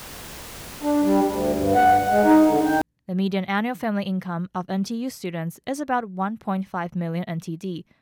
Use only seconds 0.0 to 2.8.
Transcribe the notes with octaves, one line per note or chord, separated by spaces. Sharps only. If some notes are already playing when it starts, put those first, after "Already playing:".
D4
G3
D2
G2
F#5
G#3
D#4
D3
G5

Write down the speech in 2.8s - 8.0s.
The median annual family income of NTU students is about 1.5 million NTD,